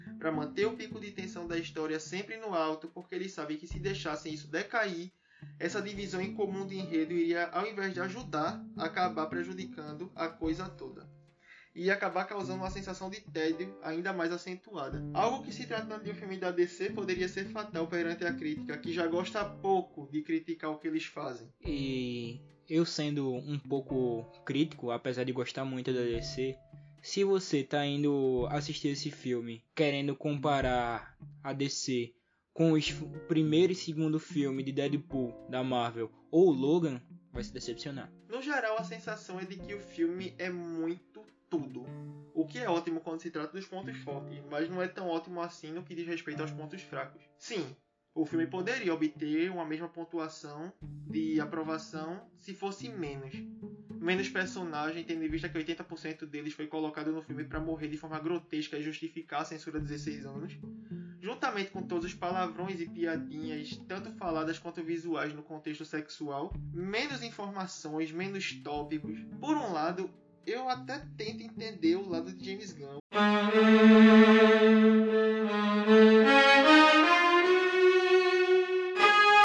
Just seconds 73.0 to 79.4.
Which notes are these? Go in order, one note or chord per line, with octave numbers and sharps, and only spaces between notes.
G#3
A3
A3
G#3
A3
C#4
D#4
F4
F#4
G#4